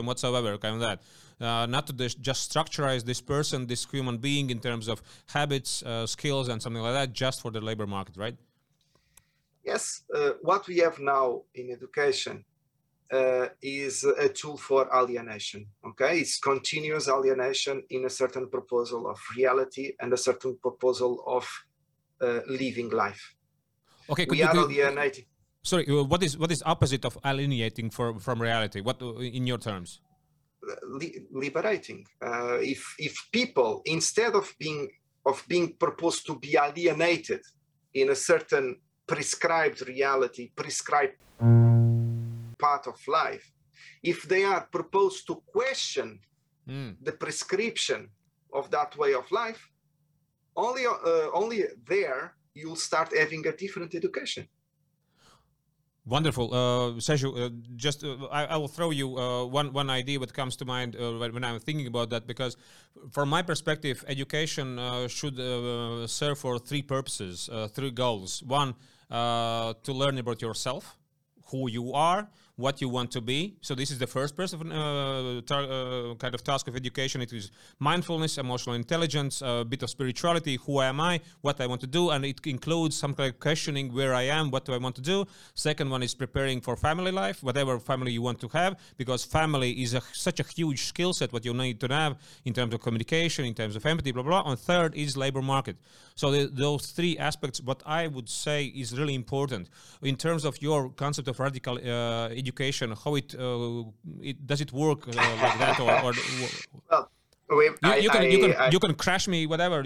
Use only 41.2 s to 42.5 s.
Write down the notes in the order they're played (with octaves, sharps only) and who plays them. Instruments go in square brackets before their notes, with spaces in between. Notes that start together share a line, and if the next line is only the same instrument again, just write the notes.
[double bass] A#2